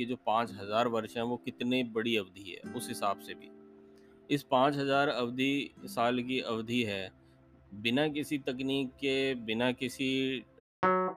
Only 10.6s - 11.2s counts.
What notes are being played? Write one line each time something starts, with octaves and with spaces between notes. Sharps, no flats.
F#3